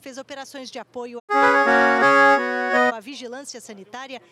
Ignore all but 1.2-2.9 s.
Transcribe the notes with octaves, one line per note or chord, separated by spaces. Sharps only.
C#4 G#4
B4
C#5
A#3 C#4 F#4
C#4 G#4 C#5
B3 F#4
B3 D#5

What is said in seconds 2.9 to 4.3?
à vigilância sanitária